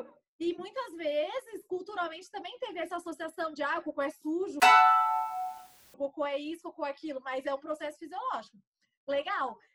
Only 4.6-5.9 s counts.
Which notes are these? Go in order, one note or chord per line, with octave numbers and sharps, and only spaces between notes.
F#5 A5 B5 E6